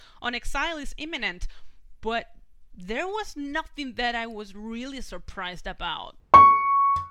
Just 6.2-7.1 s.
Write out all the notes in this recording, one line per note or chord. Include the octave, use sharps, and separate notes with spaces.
C#6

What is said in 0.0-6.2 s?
On Exile is Imminent. But there was nothing that I was really surprised about.